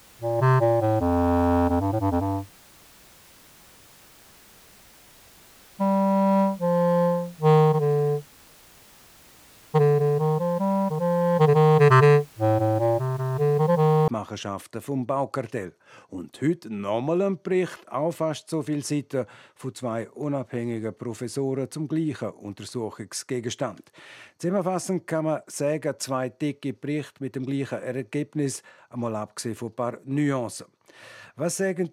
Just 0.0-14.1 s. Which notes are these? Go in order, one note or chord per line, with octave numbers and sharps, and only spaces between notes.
A#2
C3
A#2
A2
F2
F2
G2
A2
G2
F2
G2
G3
F3
D#3
D#3
D3
D#3
D3
D3
D#3
F3
G3
D#3
F3
D#3
D3
D#3
D3
C3
D3
A2
A2
A#2
C3
C3
D3
D#3
F3
D#3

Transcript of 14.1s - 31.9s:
Machenschaften vom Baukartell. Und heute nochmal ein Bericht, auch fast so viele Seiten, von zwei unabhängigen Professoren zum gleichen Untersuchungsgegenstand. Zusammenfassend kann man sagen, zwei dicke Berichte mit dem gleichen Ergebnis, einmal abgesehen von ein paar Nuancen. Was sagen